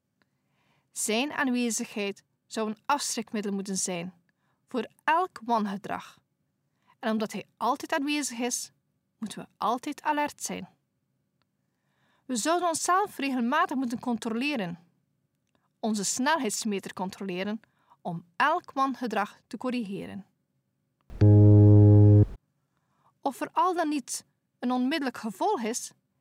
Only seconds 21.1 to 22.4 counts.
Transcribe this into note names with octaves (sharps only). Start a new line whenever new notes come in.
G#2